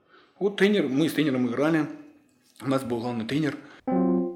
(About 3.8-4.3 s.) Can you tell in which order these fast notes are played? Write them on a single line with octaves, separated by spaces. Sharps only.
C4 F#3 F4